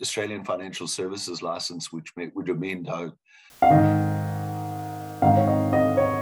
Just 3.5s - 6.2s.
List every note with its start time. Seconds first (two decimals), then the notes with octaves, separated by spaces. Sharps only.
3.62 F5
3.70 G#2 D#3 D#5
5.22 G#2 D#3 F5
5.37 C#5
5.48 D#5
5.73 D#5
5.97 C#5